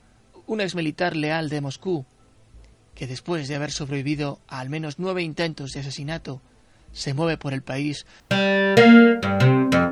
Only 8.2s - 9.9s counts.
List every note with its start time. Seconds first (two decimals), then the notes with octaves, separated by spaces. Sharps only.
8.31 G3
8.77 A#3
9.23 G2
9.40 C3
9.72 F2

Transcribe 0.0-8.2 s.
un ex militar leal de Moscú que después de haber sobrevivido a al menos nueve intentos de asesinato, se mueve por el país